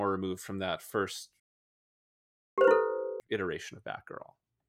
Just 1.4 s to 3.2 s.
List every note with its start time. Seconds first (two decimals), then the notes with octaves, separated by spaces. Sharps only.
2.58 G4
2.61 C5
2.64 B4
2.67 E4
2.71 A4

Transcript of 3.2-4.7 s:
iteration of Batgirl.